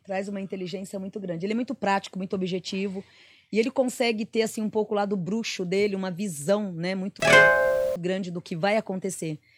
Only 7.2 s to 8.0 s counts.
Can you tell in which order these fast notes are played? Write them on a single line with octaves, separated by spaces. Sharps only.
E5 G#5 D5 F#5 C5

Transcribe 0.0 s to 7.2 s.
Traz uma inteligência muito grande. Ele é muito prático, muito objetivo. E ele consegue ter, assim, um pouco lá do bruxo dele, uma visão, né, muito